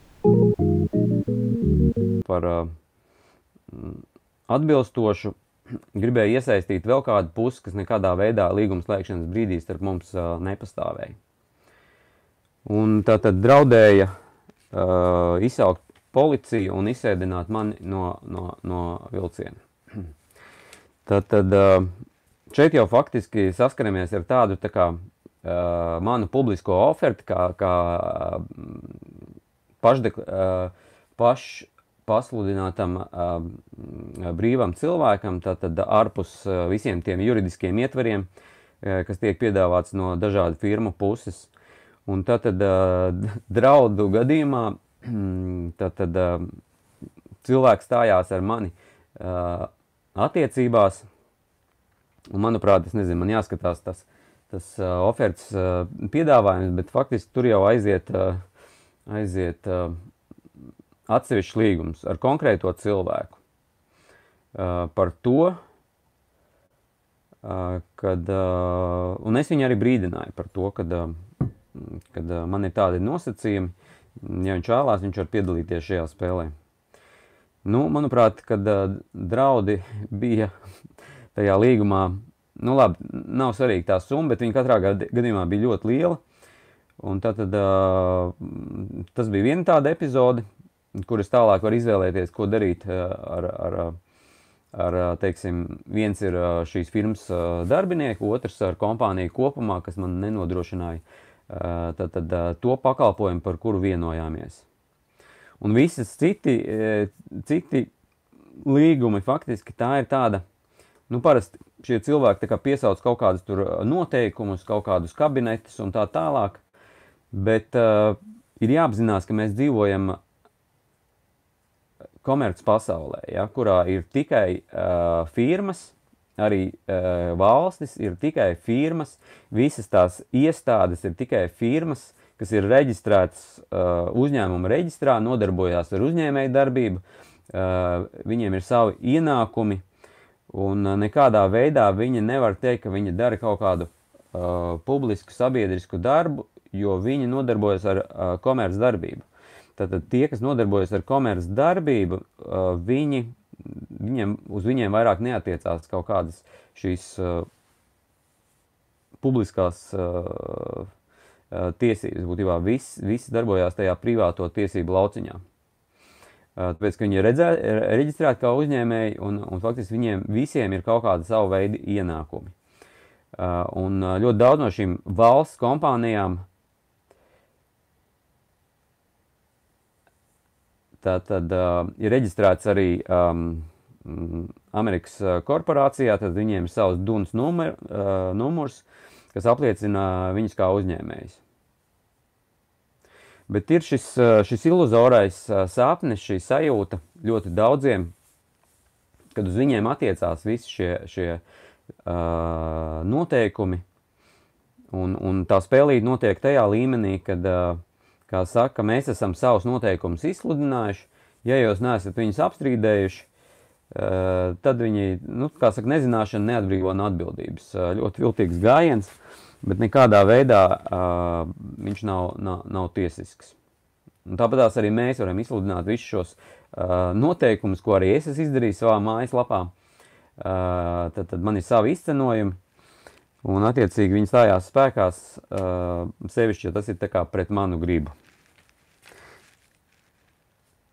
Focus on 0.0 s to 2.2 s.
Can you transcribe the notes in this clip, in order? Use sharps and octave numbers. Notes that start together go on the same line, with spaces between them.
A#2 F3 G#3 G#4
A#4
G#4
F#2 D#3 G#3 F4
A#2 F3 G#3 D#4
D4
A#2 G#3 B3
A#3
D2 D3 F#3 G#3
A#3
G#2 F#3 A#3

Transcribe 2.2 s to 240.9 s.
par atbilstošu, gribēja iesaistīt vēl kādu pusi, kas nekādā veidā līguma slēgšanas brīdī starp mums nepastāvēja. Un tā tad draudēja uh, izsaukt policiju un izsēdināt mani no, no, no vilciena. Tad, tad uh, šeit jau faktiski saskaramies ar tādu tā kā, uh, manu publisko oferti, kā, kā pašdek, uh, paš pasludinātam uh, brīvam cilvēkam, tātad ārpus uh, visiem tiem juridiskiem ietveriem, uh, kas tiek piedāvāts no dažādu firmu puses. Un tātad draudu gadījumā tātad, cilvēks stājās ar mani attiecībās, un manuprāt, es nezinu, man jāskatās tas, tas oferts piedāvājums, bet faktiski tur jau aiziet, aiziet atsevišķs līgums ar konkrēto cilvēku par to, kad, un es viņu arī brīdināju par to, kad kad uh, man ir tādi nosacījumi, ja viņš vēlās, viņš var piedalīties šajā spēlē. Nu, manuprāt, kad uh, draudi bija tajā līgumā, nu labi, nav svarīgi tā summa, bet viņa katrā gadījumā bija ļoti liela. Un tad, tad tas bija viena tāda epizode, kuras tālāk var izvēlēties, ko darīt ar, ar, ar teiksim, viens ir šīs firmas darbinieki, otrs ar kompāniju kopumā, kas man nenodrošināja tad, tad, to pakalpojumu, par kuru vienojāmies. Un visas citi, citi līgumi faktiski tā ir tāda, nu parasti šie cilvēki piesauc kaut kādus noteikumus, kaut kādus kabinetus un tā tālāk, bet uh, ir jāapzinās, ka mēs dzīvojam komerc pasaulē, ja, kurā ir tikai uh, firmas, arī uh, valstis ir tikai firmas, visas tās iestādes ir tikai firmas, kas ir reģistrētas uh, uzņēmuma reģistrā, nodarbojās ar uzņēmēju darbību, uh, viņiem ir savi ienākumi, un uh, nekādā veidā viņi nevar teikt, ka viņi dara kaut kādu uh, publisku sabiedrisku darbu, jo viņi nodarbojas ar uh, komerc darbību. Tātad tie, kas nodarbojas ar komerc darbību, uh, viņi viņiem, uz viņiem vairāk neatiecās kaut kādas šīs uh, publiskās uh, tiesības. Būtībā viss, viss darbojās tajā privāto tiesību lauciņā. Tāpēc, ka viņi ir redzē, reģistrēti kā uzņēmēji un, un faktiski viņiem visiem ir kaut kāda sava veida ienākumi. Un ļoti daudz no šīm valsts kompānijām Tā tad ir reģistrēts arī um, Amerikas korporācijā, tad viņiem ir savs duns numur, numurs, kas apliecina viņus kā uzņēmējs. Bet ir šis, šis iluzorais sapnis, šī sajūta ļoti daudziem, kad uz viņiem attiecās visi šie, šie uh, noteikumi, un, un tā spēlīte notiek tajā līmenī, kad uh, kā saka, mēs esam savus noteikumus izsludinājuši, ja jūs neesat viņus apstrīdējuši, eh, tad viņi, nu, kā saka, nezināšana neatbrīvo no atbildības. Eh, ļoti viltīgs gājiens, bet nekādā veidā uh, viņš nav, nav, nav tiesisks. Un tāpatās arī mēs varam izsludināt visus šos uh, noteikumus, ko arī es esmu izdarījis savā mājaslapā. Uh, tad, tad man ir savi izcenojumi, un attiecīgi viņi stājās spēkās, uh, sevišķi, ja tas ir pret manu gribu.